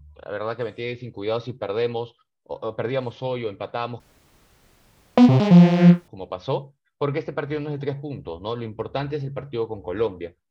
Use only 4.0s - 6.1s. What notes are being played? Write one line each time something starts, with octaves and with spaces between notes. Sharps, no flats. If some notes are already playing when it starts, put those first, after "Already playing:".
B3
C3
G#3
F3